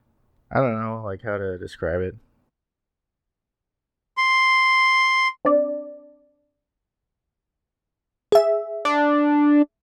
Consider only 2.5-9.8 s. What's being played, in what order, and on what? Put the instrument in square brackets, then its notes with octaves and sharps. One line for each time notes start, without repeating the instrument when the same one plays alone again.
[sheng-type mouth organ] C6
[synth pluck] C4 D4 D5
[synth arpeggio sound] G#4 E5
[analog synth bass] D4